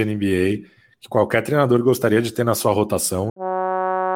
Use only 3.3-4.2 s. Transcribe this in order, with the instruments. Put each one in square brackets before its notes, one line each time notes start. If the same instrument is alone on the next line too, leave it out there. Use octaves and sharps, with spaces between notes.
[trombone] F#3